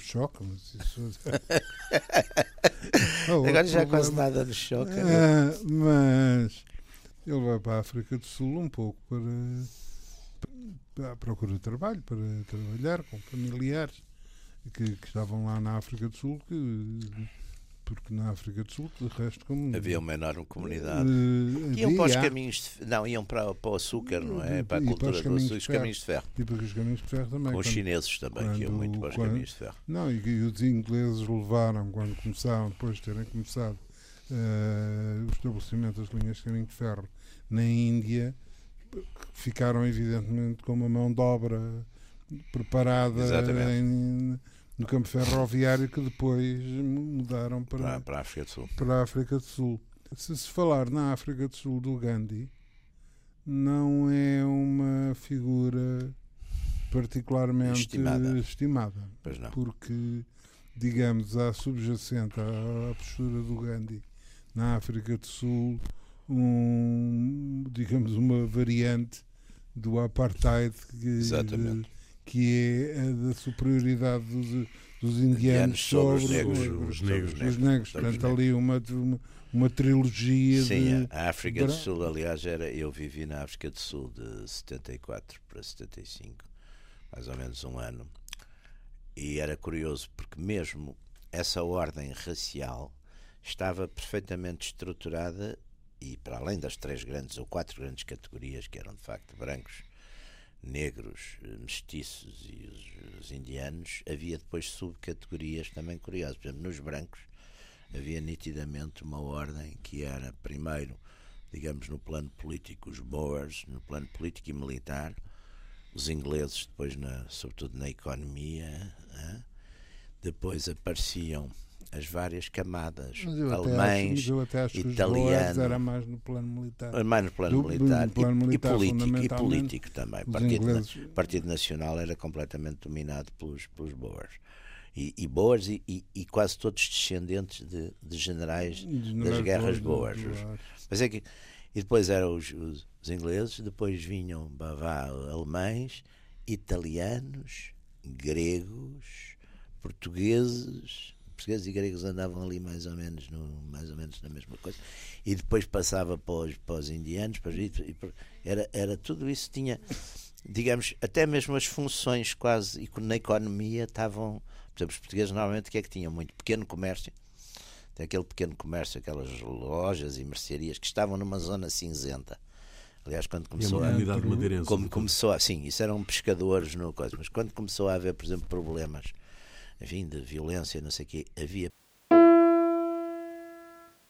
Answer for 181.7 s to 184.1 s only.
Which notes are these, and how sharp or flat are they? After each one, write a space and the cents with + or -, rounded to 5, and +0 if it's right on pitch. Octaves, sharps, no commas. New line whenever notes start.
E4 +35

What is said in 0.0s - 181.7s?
o choque, mas isso. Agora já quase nada nos choca. mas ele vai para a África do Sul um pouco para, para procura de trabalho, para trabalhar com familiares que, que estavam lá na África do Sul, que porque na África do Sul, de resto, como. Havia uma enorme comunidade. Uh, iam para os caminhos. De, não, iam para, para o açúcar, não é? Para a cultura do açúcar, os caminhos de ferro. E para os caminhos de ferro também. Com os chineses também, quando, que iam muito para os quando, caminhos de ferro. Não, e, e os ingleses levaram, quando começaram, depois de terem começado uh, o estabelecimento das linhas de caminho de ferro na Índia, ficaram evidentemente com uma mão de obra preparada em, no campo ferroviário que depois mudaram para, para, para, a África do Sul. Para a África do Sul. Se se falar na África do Sul do Gandhi, não é uma figura particularmente estimada, estimada porque digamos a subjacente à, à postura do Gandhi na África do Sul um, digamos, uma variante do apartheid que, que é a da superioridade dos, dos indianos sobre, os negros. Os negros, os negros. Portanto, ali uma, uma, uma trilogia Sim, de... a África do Sul, aliás, era, eu vivi na África do Sul de 74 para 75, mais ou menos um ano, e era curioso porque mesmo essa ordem racial estava perfeitamente estruturada e para além das três grandes ou quatro grandes categorias que eram de facto brancos, negros, mestiços e os, os indianos, havia depois subcategorias também curiosas. Por exemplo, nos brancos havia nitidamente uma ordem que era primeiro, digamos, no plano político, os Boers, no plano político e militar, os ingleses depois, na, sobretudo na economia, hein? depois apareciam as várias camadas alemães, italianos. era mais no plano militar. Mais no plano, Do, militar, no plano e, militar, e, político, e político também. O Partido. Partido Nacional era completamente dominado pelos, pelos Boers. E, e Boers e, e, e, quase todos descendentes de, de generais, generais das guerras Boers. Mas é que, e depois eram os, os, os ingleses, depois vinham bavá, alemães, italianos, gregos, portugueses, portugueses e gregos andavam ali mais ou menos no, mais ou menos na mesma coisa. E depois passava para os, para os indianos para, e, era era tudo isso tinha digamos até mesmo as funções quase na economia estavam por exemplo os portugueses normalmente o que é que tinham? Muito pequeno comércio tem aquele pequeno comércio aquelas lojas e mercearias que estavam numa zona cinzenta. Aliás, quando começou a. Como começou assim, isso eram pescadores no coisa, mas quando começou a haver, por exemplo, problemas enfim, de violência, não sei o quê, havia